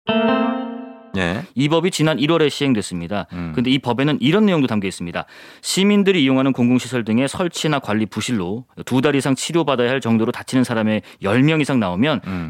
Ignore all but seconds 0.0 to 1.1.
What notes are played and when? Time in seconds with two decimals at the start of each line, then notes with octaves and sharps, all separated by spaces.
0.09 A3 A#3
0.28 C4